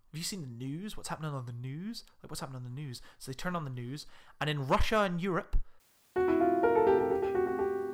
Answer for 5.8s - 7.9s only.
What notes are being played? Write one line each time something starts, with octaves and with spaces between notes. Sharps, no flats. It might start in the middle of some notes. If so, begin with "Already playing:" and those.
F#4
E4
F4
A#4
A4
G4
G4
G4
G4
F#4
F#4
G4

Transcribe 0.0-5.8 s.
Have you seen the news? What's happening on the news? Like, what's happening on the news?" So they turn on the news, and in Russia and Europe,